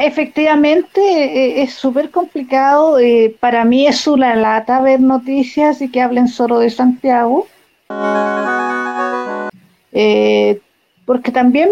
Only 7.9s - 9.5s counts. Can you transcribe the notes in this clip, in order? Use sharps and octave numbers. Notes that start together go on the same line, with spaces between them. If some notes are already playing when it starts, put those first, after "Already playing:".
Already playing: G#3 C#4 F#4
F#5
G#5
F#5
G#5
B3 F#4 F#5
G#5
F#5
G#5
C#5
B4
G#3 D4 F#4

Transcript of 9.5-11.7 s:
eh, porque también